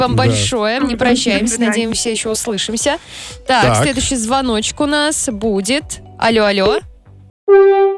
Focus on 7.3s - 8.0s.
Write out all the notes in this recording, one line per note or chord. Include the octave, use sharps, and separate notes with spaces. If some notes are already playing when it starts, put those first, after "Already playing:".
G4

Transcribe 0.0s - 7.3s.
вам большое. Не прощаемся. Надеемся, еще услышимся. Так, следующий звоночек у нас будет. Алло, алло.